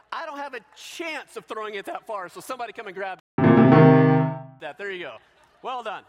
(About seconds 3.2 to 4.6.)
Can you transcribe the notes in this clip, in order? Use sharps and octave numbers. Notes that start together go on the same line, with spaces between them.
C3
A#2
C3
C3 D#3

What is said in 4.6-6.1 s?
that. There you go. Well done.